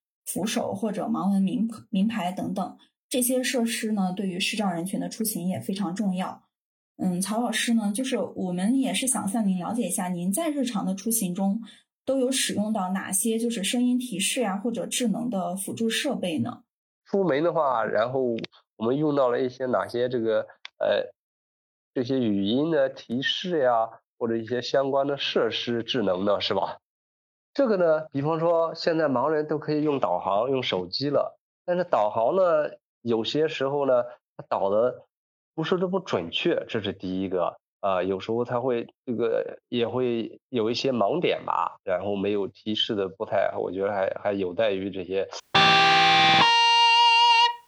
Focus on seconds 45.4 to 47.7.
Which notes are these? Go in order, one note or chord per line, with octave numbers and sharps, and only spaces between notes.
E3 G4
A#4